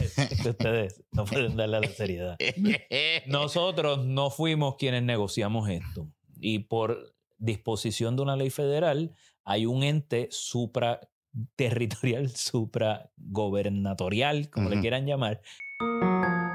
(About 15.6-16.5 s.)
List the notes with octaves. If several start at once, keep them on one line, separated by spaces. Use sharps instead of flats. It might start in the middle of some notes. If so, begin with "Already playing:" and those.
Already playing: C#7
A#3 D#6
F#3
F3 G#6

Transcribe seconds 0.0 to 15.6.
Ustedes no pueden darle la seriedad. Nosotros no fuimos quienes negociamos esto. Y por disposición de una ley federal, hay un ente supraterritorial, supragobernatorial, como le quieran llamar,